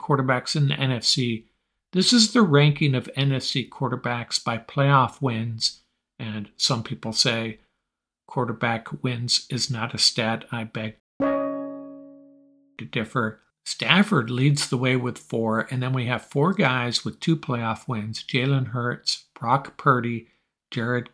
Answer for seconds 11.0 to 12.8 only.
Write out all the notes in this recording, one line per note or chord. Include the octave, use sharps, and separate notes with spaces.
C#4 C#5 D#5